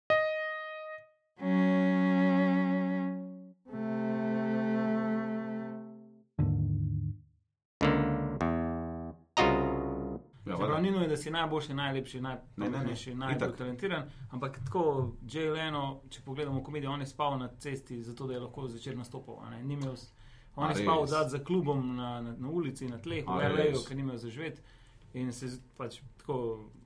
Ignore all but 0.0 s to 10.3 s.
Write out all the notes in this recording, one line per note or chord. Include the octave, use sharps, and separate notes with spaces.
D#5
F#3 C#4
C3 A3
D#2 G#2 D3
C#2 D3 A#3
E2
C2 C#3 F4 F#4 D#5 A#5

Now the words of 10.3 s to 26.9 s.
Ja, prav, ni nujno, da si najboljši, najlepši, Ne, ne, ne. najpomembnejši, najbolj talentiran, ampak tako, Jay Leno, če pogledamo komedijo, on je spal na cesti, zato da je lahko zvečer nastopal. Ni imel On je spal zadaj za klubom na, na, na ulici, na tleh, v L.A., res? ker ni imel za živeti. In se pač tako.